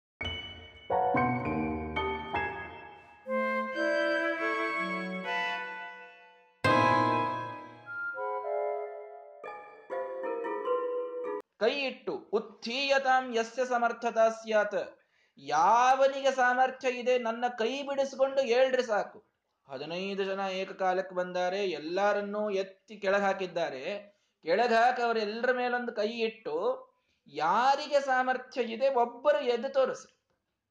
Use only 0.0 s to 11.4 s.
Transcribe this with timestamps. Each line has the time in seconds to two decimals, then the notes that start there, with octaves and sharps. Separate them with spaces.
0.21 C#7 F#7
0.90 B4 C#5 F5 F#5 A5 A#5
1.14 B2 F#5 C6 G6 C#7
1.45 D#2 D7
1.96 G4 A5 D#6 C#7 G7
2.33 G#5 A#5 G#6 C7 E7
3.27 A3 C5
3.75 E4 D5 G6
4.40 A4 C#6
4.79 F#3
5.25 B4 F5 A5
6.64 A#2 B3 D#4 E4 C5 G#5
7.87 F6
8.15 G#4 C5 F#5 B5
8.43 G#4 D5 E5 F5
9.44 A4 D#5 G#5
9.90 F4 G4 C5 D#5 F5
10.23 E4 A4 A#4
10.44 E4 F4 G#4 A4
10.65 B4 C6
11.24 D#4 F4 G#4 A4